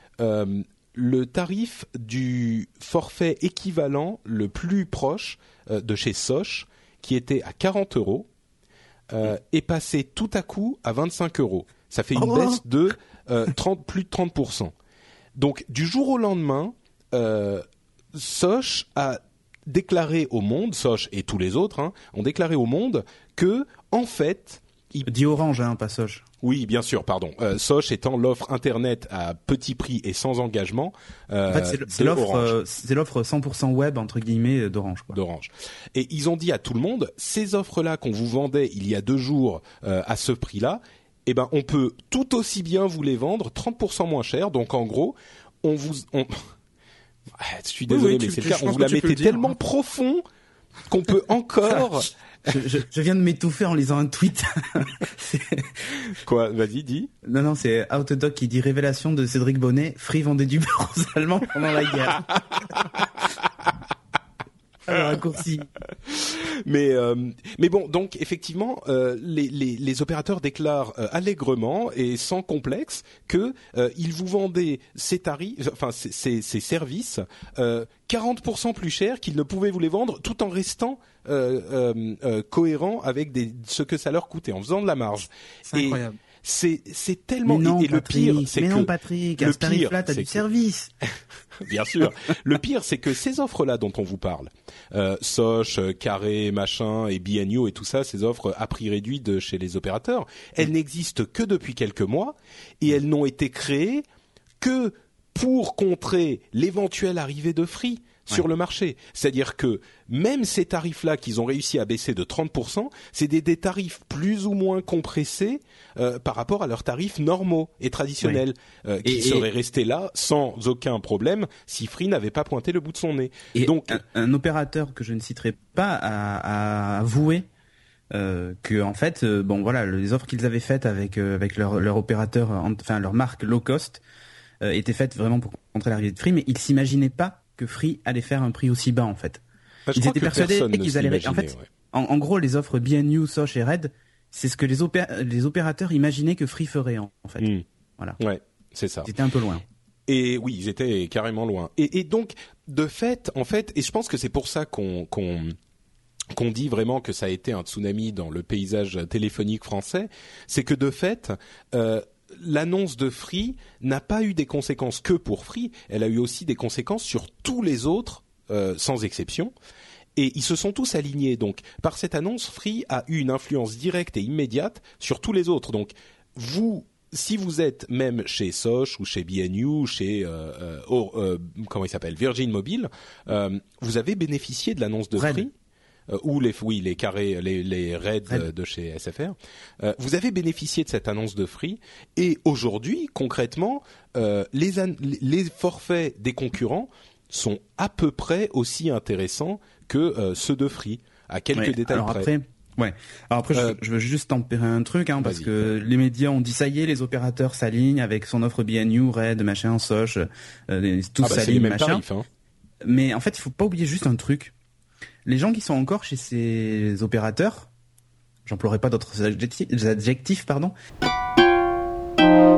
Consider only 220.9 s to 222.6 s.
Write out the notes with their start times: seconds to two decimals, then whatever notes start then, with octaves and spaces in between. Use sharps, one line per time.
221.02 F#5 B5 D6
221.37 F4 C#5 G5
222.18 F3 D#4 E5 G5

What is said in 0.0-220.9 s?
euh, le tarif du forfait équivalent le plus proche euh, de chez Soch, qui était à 40 euros, euh, est passé tout à coup à 25 euros. Ça fait une oh. baisse de 30, plus de 30%. Donc du jour au lendemain, Soch a déclaré au monde, Soch et tous les autres, hein, ont déclaré au monde que, en fait, il... dit Orange, hein, pas Soch. Oui, bien sûr, pardon. Euh, Soch étant l'offre internet à petit prix et sans engagement. Euh, en fait, c'est l'offre, euh, c'est l'offre 100% web entre guillemets d'Orange. D'Orange. Et ils ont dit à tout le monde, ces offres-là qu'on vous vendait il y a deux jours euh, à ce prix-là, eh ben, on peut tout aussi bien vous les vendre 30% moins cher. Donc, en gros, on vous, on, je suis désolé, mais c'est le cas. On vous la mettait tellement profond qu'on peut encore. je, je, viens de m'étouffer en lisant un tweet. Quoi Vas-y, dis. Non, non, c'est Outdoc qui dit révélation de Cédric Bonnet. Free vendait du beurre aux Allemands pendant la guerre. Un raccourci. Mais euh, mais bon, donc effectivement, euh, les, les, les opérateurs déclarent euh, allègrement et sans complexe que ils vous vendaient ces tarifs, enfin ces, ces, services, 40% plus cher qu'ils ne pouvaient vous les vendre, tout en restant cohérent avec des, ce que ça leur coûtait, en faisant de la marge. C'est incroyable c'est c'est tellement mais non, et, le pire c'est que non Patrick, le pire là t'as du service. Bien sûr. le pire c'est que ces offres là dont on vous parle, euh, Soch, Carré, machin et BNU et tout ça, ces offres à prix réduit de chez les opérateurs, elles n'existent que depuis quelques mois et elles n'ont été créées que pour contrer l'éventuelle arrivée de Free sur le marché. C'est-à-dire que même ces tarifs-là qu'ils ont réussi à baisser de 30%, c'est des, des, tarifs plus ou moins compressés euh, par rapport à leurs tarifs normaux et traditionnels, euh, qui seraient restés là sans aucun problème si Free n'avait pas pointé le bout de son nez. Et Donc un, opérateur que je ne citerai pas a, a avoué euh, que en fait, euh, bon voilà, les offres qu'ils avaient faites avec euh, avec leur, leur opérateur, enfin leur marque low cost, étaient faites vraiment pour contrer l'arrivée de Free, mais ils s'imaginaient pas que Free allait faire un prix aussi bas en fait. Bah, ils étaient persuadés qu'ils allaient. En fait, en, gros, les offres BNU, Soch et Red, c'est ce que les, les opérateurs imaginaient que Free ferait en, fait. Hmm. Voilà. Ouais, c'est ça. C'était un peu loin. Et oui, ils étaient carrément loin. Et, donc, de fait, en fait, et je pense que c'est pour ça qu'on qu'on dit vraiment que ça a été un tsunami dans le paysage téléphonique français, c'est que de fait, euh, l'annonce de Free n'a pas eu des conséquences que pour Free, elle a eu aussi des conséquences sur tous les autres, euh, sans exception. Et ils se sont tous alignés. Donc, par cette annonce, Free a eu une influence directe et immédiate sur tous les autres. Donc, vous, si vous êtes même chez Soch ou chez BNU, chez euh, euh, comment il s'appelle? Virgin Mobile, vous avez bénéficié de l'annonce de Free. Euh, ou les oui les carrés les, les raids de chez SFR. Euh, vous avez bénéficié de cette annonce de Free et aujourd'hui concrètement euh, les les forfaits des concurrents sont à peu près aussi intéressants que ceux de Free à quelques détails alors près. Après... Ouais. Alors après, je, veux juste tempérer un truc, hein, parce que les médias ont dit ça y est, les opérateurs s'alignent avec son offre BNU, Red, machin, Soch, euh, tout ah bah s'aligne, machin. Tarifs, hein. Mais en fait, il faut pas oublier juste un truc, les gens qui sont encore chez ces opérateurs, j'emploierai pas d'autres adjectifs, pardon,